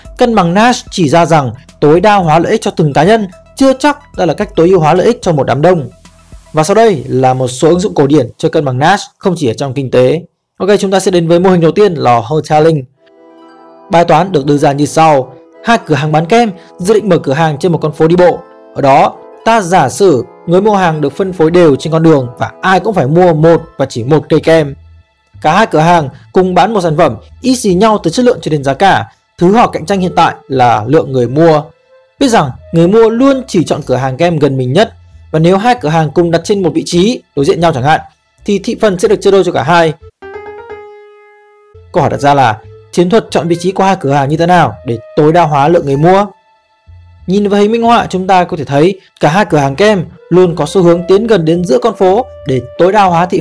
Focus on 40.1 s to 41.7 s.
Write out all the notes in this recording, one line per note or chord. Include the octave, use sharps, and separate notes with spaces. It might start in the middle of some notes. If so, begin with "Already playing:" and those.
G4
G#4
G#4
A#4
G#4